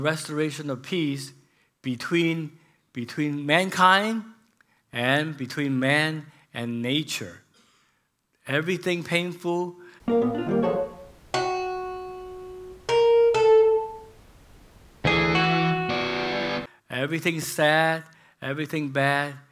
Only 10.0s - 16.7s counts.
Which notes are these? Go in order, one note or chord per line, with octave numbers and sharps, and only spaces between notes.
A#3 A#4 F5
A#2 B3
D4 F4
D#3 G3 A#3
F3 F#3 G#3 A4 C5 C#5
F#4
A#4
A4
D2 E3 G#4
F#4
B3 D5